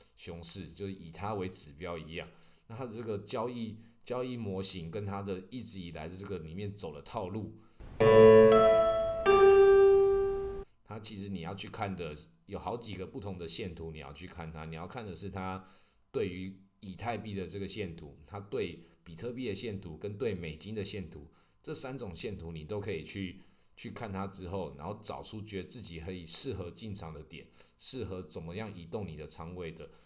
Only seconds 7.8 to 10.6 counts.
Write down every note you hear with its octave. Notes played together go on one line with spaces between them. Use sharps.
A2
E5
G4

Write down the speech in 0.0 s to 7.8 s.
熊市，就是以它为指标一样。那它的这个交易交易模型跟它的一直以来的这个里面走的套路，